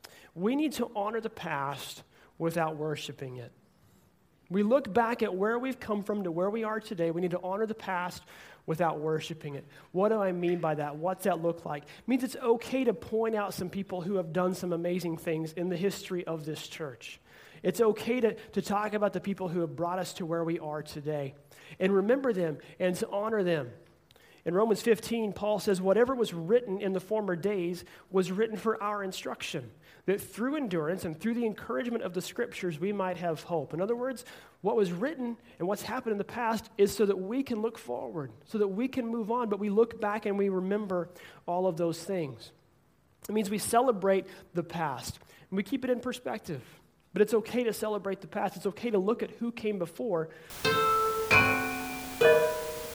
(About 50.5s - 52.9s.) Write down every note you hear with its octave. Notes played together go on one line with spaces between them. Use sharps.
A4 C5
C4 F#4 D7 D#7
A#4 B4 C#5 D#5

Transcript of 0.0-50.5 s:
we need to honor the past without worshiping it. We look back at where we've come from to where we are today. We need to honor the past without worshiping it. What do I mean by that? What's that look like? It means it's okay to point out some people who have done some amazing things in the history of this church. It's okay to, to talk about the people who have brought us to where we are today and remember them and to honor them. In Romans 15, Paul says, Whatever was written in the former days was written for our instruction, that through endurance and through the encouragement of the scriptures we might have hope. In other words, what was written and what's happened in the past is so that we can look forward, so that we can move on, but we look back and we remember all of those things. It means we celebrate the past and we keep it in perspective. But it's okay to celebrate the past. It's okay to look at who came before